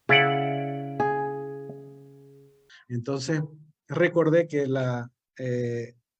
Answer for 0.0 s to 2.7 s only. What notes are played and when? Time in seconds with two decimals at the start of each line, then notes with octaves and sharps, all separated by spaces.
0.09 C#3 E4 D5 F#5
1.00 G#4